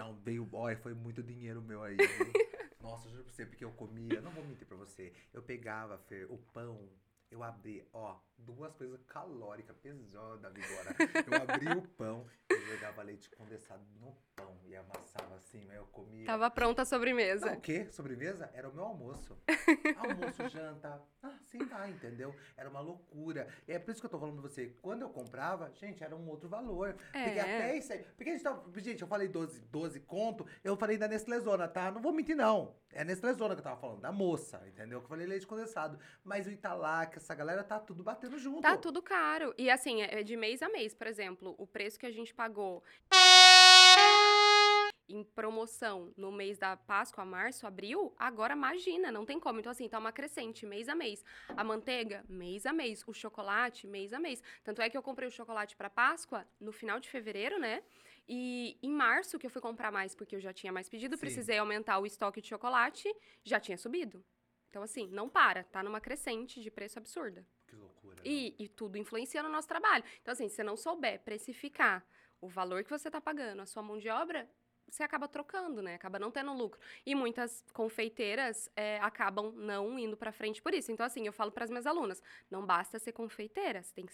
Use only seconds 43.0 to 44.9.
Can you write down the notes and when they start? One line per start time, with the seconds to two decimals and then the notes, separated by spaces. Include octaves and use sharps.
43.13 F#4
43.97 G#4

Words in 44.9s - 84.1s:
em promoção no mês da Páscoa, março, abril, agora imagina, não tem como. Então, assim, tá uma crescente, mês a mês. A manteiga, mês a mês. O chocolate, mês a mês. Tanto é que eu comprei o chocolate pra Páscoa no final de fevereiro, né? E em março, que eu fui comprar mais porque eu já tinha mais pedido, Sim. precisei aumentar o estoque de chocolate, já tinha subido. Então, assim, não para, tá numa crescente de preço absurda. Que loucura. E, e tudo influencia no nosso trabalho. Então, assim, se você não souber precificar o valor que você está pagando, a sua mão de obra, você acaba trocando, né? Acaba não tendo lucro. E muitas confeiteiras é, acabam não indo para frente por isso. Então, assim, eu falo para as minhas alunas: não basta ser confeiteira, você tem que